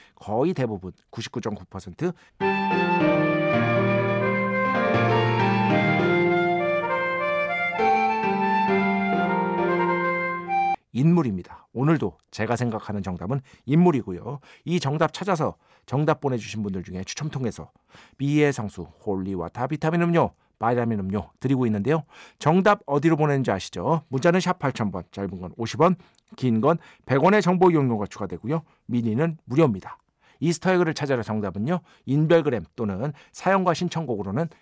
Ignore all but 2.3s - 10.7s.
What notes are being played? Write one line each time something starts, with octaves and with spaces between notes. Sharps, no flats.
G3 G4 A5
F3 F4 A5
D#3 D#4 D5
A#2 A#3
G3
G3
G3 C5
C5
C4
A#3 D#5
A3 D5
A#2 A#3
A3 A4 A#5
G3 G4 A5
D#3 D#4 F5
F3 F4 F5
F5
D5
A#4
C5
D5
F5
A5
A3 A4 G5
A5
G3 G4
A5
G3 G4 F5
F5
F3 F4
A#4
F3 F4 D5
C5
A#4
C5
C5
G5